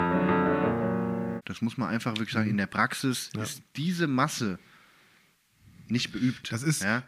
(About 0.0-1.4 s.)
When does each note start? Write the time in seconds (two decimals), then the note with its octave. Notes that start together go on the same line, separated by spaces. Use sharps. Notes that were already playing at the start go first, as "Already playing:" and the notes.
Already playing: F2
0.11 D3 F#3
0.29 F2
0.46 D3 F#3
0.63 A#2
0.81 F#3